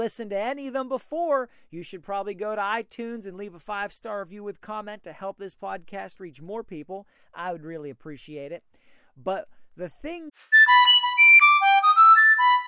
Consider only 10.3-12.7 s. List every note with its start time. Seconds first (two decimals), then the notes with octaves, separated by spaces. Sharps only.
10.53 A6
10.67 B5
10.87 F#7
11.03 B5
11.18 D7
11.41 D6
11.61 G5
11.83 D#6
11.96 E6
12.16 A6
12.38 B5